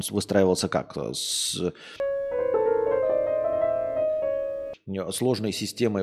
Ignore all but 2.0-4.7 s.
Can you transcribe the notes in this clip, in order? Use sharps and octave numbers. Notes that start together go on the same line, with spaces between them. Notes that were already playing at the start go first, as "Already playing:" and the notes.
Already playing: C#5
B4
C5
A4
A#4
C#5
C5
D#5
D5
D#5
E5
D#5
E5
D#5
C#5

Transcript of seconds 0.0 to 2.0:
выстраивался как? С